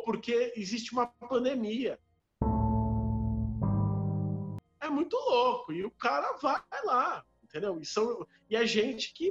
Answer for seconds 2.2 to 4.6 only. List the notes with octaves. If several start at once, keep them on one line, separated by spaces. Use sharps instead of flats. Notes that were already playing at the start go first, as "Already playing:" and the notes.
G#1 C#2 A2 A3
G#2 D#3 G3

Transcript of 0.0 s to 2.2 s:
porque existe uma pandemia.